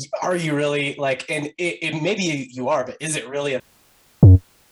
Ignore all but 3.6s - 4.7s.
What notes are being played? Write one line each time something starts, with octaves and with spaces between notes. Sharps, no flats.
F#2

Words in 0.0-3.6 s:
are you really like, and it, it, maybe you are, but is it really a